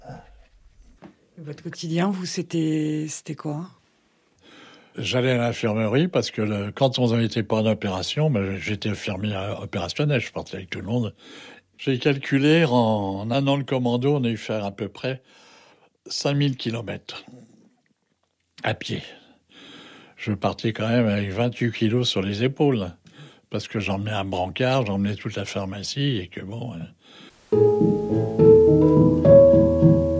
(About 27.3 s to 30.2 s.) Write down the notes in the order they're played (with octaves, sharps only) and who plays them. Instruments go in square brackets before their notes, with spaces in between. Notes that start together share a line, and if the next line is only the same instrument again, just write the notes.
[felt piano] A2 G#4
A1
A2
E2 A4
D#3
B4
E2
E2 C#5
E2
E2